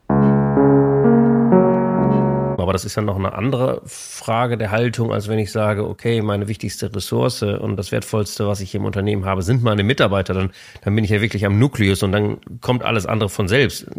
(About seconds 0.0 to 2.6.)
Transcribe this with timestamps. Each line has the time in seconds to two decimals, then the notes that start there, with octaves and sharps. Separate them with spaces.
0.09 C#2
0.57 C#3
1.04 A#3
1.52 F#3
1.98 C#2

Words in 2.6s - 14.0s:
Aber das ist ja noch eine andere Frage der Haltung, als wenn ich sage, okay, meine wichtigste Ressource und das Wertvollste, was ich im Unternehmen habe, sind meine Mitarbeiter. Dann, dann bin ich ja wirklich am Nukleus und dann kommt alles andere von selbst.